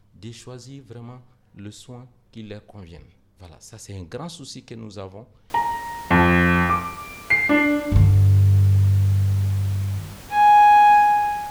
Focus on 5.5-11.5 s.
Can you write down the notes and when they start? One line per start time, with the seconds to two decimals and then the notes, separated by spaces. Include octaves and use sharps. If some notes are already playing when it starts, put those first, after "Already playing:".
5.54 A#5
6.11 F2
6.69 D6
7.30 C7
7.49 D4
7.92 G2 D3
10.31 G#5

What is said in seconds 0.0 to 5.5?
de choisir vraiment le soin qui leur convienne. Voilà, ça c'est un grand souci que nous avons.